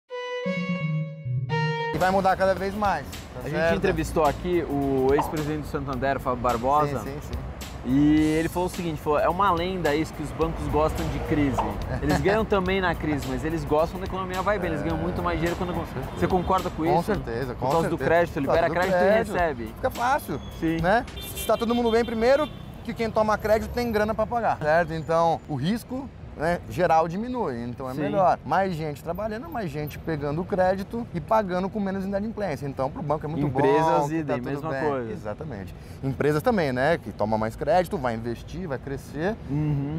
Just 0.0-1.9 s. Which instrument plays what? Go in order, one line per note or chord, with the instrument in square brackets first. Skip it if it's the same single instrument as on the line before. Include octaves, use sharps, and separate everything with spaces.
[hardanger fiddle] B4
[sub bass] F#3 [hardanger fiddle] C#5
[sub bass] F3
F3
D#3
B2
C#3
[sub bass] D#3 [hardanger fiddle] A#4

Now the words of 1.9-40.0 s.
E vai mudar cada vez mais. tá A gente certo? entrevistou aqui o ex-presidente do Santander, Fábio Barbosa, Sim, sim, sim. E ele falou o seguinte, falou, é uma lenda isso que os bancos gostam de crise. Eles ganham também na crise, mas eles gostam da economia vai bem, eles ganham muito mais dinheiro quando... Você concorda com isso? Com certeza, com Por causa do certeza. crédito, libera crédito, crédito. e recebe. Fica fácil. Sim. Né? Se está todo mundo bem, primeiro que quem toma crédito tem grana para pagar, certo? Então o risco né, geral diminui, então é Sim. melhor. Mais gente trabalhando, mais gente pegando o crédito e pagando com menos inadimplência. Então para o banco é muito Empresas, bom. que idem, tudo mesma bem. coisa. Exatamente. Empresas também, né? Que toma mais crédito, vai investir, vai crescer. Uhum.